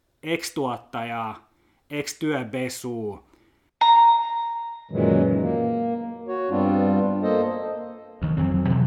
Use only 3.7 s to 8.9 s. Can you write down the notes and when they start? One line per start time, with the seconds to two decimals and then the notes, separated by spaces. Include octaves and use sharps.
3.81 A#5
4.91 F#2 A#2 D#3 E3 F#3 G#3
5.41 A#3
6.28 F#4 C#5
6.50 G2 G3 B3 C4 D4 F4
7.23 A#3 A4 C5 D#5
8.22 D2 D#3
8.37 F2 F#3 C4
8.70 B2 E3 F#3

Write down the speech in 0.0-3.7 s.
ex-tuottaja, ex-työbesu,